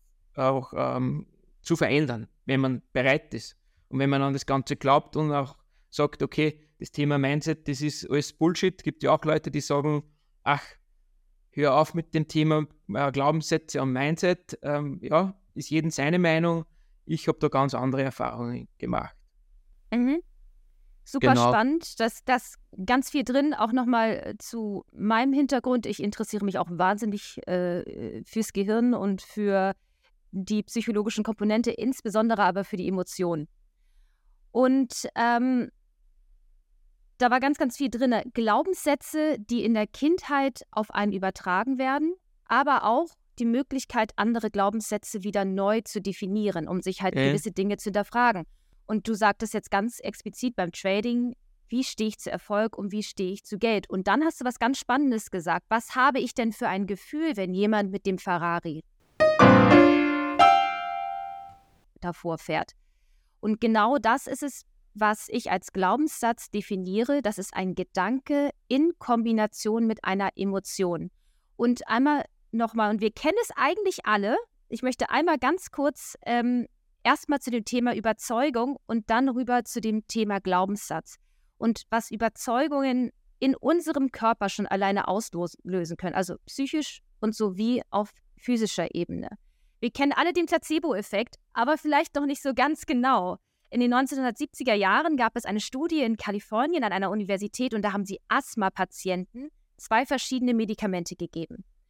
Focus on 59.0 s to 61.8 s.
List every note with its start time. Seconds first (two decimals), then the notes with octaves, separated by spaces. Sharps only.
59.20 D#5
59.39 A#1 G2 C4 B4 D6
59.71 D4 F4 C#5
60.39 F5 G5 E6